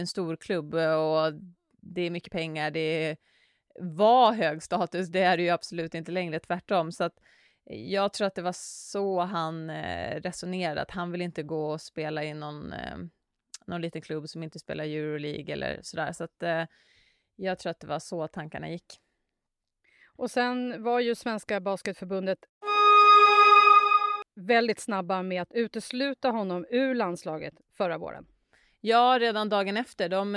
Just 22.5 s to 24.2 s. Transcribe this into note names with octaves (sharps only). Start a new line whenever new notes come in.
G#4 D#6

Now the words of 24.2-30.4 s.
väldigt snabba med att utesluta honom ur landslaget förra våren. Ja, redan dagen efter. De